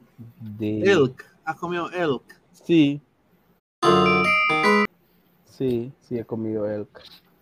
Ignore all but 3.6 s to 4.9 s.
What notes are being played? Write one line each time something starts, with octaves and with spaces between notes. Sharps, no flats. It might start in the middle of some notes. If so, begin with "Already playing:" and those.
F#2 D3 F4 D#6 E6
D7
D#5 D#6 C7 D7
D#3
G#3 B4 B6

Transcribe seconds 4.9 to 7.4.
sí, sí he comido elk.